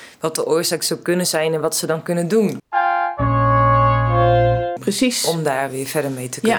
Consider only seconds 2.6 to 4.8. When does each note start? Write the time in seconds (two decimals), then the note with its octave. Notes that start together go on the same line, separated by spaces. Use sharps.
2.73 F4 G5 G#5
3.19 A#1 G#3 C#4 C#5
4.09 F4 C5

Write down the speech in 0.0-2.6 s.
wat de oorzaak zou kunnen zijn en wat ze dan kunnen doen.